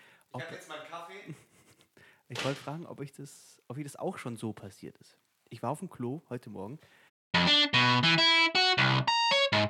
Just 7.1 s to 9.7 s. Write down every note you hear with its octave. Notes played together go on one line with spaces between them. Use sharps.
F2
D4
B2
E3
E4
F#4
C2
A#5
C#5
G#2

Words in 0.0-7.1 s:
ob, jetzt meinen Kaffee. ich wollte fragen, ob euch das, ob euch das auch schon so passiert ist. Ich war auf dem Klo heute Morgen.